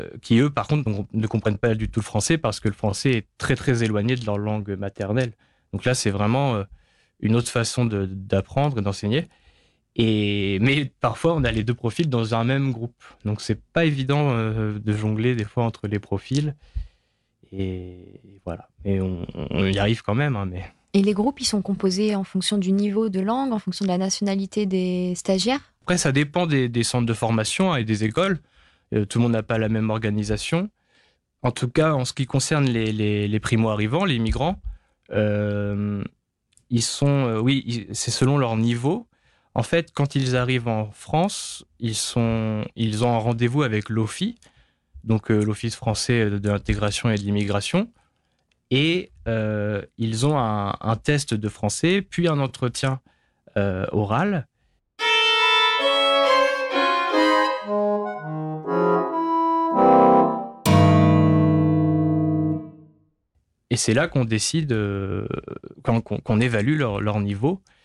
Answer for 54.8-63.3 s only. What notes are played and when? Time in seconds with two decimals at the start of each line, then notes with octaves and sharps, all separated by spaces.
54.99 A4 A#4
55.39 B5
55.78 C#4 C#5 E5
56.24 C5 C6
56.71 C#4 F4 F#4
57.11 D#4 G#4 C5 B5
57.64 G#3
58.05 F#5
58.18 D#3
58.65 F3 C#4 E4 F#4 G#4
59.10 E4
59.73 E3 G3 A#3 C4 E4
60.65 G2 D#3 A3 E4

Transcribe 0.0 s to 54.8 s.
qui, eux, par contre, ne- ne comprennent pas du tout le français parce que le français est très, très éloigné de leur langue maternelle. Donc là, c'est vraiment une autre façon d'apprendre, d'enseigner. Et, mais parfois, on a les deux profils dans un même groupe. Donc, c'est pas évident euh, de jongler des fois entre les profils. Et voilà. Et on, on y arrive quand même, hein, mais. Et les groupes, ils sont composés en fonction du niveau de langue, en fonction de la nationalité des stagiaires? Après, ça dépend des, des centres de formation hein, et des écoles. Euh, tout le monde n'a pas la même organisation. En tout cas, en ce qui concerne les, les, les primo-arrivants, les migrants, euh, ils sont, euh, oui, c'est selon leur niveau. En fait, quand ils arrivent en France, ils sont, ils ont un rendez-vous avec l'OFI, donc euh, l'Office français de l'intégration et de l'immigration, et euh, ils ont un, test de français, puis un entretien euh, oral.